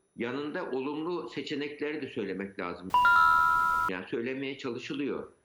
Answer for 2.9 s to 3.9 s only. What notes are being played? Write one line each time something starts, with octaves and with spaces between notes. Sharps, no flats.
B5
F6
E6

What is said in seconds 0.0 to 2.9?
yanında olumlu seçenekleri de söylemek lazım.